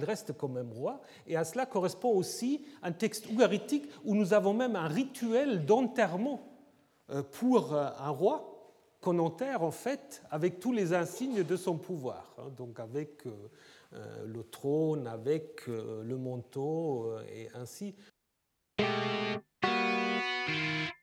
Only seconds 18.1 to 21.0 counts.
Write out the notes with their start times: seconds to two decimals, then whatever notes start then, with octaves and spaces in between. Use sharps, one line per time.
18.79 B2 G#3 A3 G4
19.64 G3 A#3 B3 F#4
20.48 D#3 E4 F4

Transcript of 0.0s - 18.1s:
restent quand même rois. Et à cela correspond aussi un texte ougaritique où nous avons même un rituel d'enterrement euh, pour un roi qu'on enterre en fait avec tous les insignes de son pouvoir, hein, donc avec euh, euh, le trône, avec euh, le manteau et ainsi